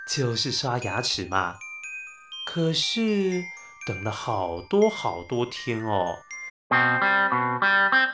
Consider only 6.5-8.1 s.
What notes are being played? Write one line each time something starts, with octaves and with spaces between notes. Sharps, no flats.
B2 C4
G3
B2
G3
C4